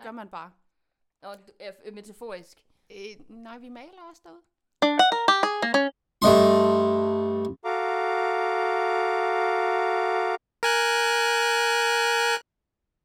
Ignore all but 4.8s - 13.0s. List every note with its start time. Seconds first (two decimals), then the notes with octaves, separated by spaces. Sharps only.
4.82 D4
4.99 F#5
5.12 A#4
5.28 G4
5.43 G#4
5.62 A#3
5.74 C#4
6.22 G2 A3 D#5 C6
7.65 F#4 A4 F5 A#5 D6
10.63 A#4 G#5 F#6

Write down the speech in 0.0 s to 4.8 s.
gør man bare. Og metaforisk? Øh, nej, vi maler også derude.